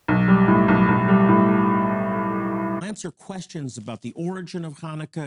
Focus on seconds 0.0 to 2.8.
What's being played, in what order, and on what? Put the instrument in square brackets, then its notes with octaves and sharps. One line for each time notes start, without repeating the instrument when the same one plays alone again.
[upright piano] B1
G3
A2
B1
B1
G3
A2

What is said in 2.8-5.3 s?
answer questions about the origin of Hanukkah,